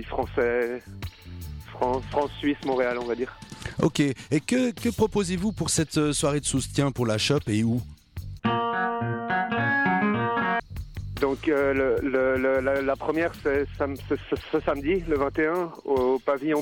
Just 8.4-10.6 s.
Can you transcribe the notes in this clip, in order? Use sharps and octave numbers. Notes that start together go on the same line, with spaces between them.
A#2 A#3
F#3
A#2
F#3
A#3
A#2 C#4
F#3
G#3
A#2 A#3
C#4
F#3 A#3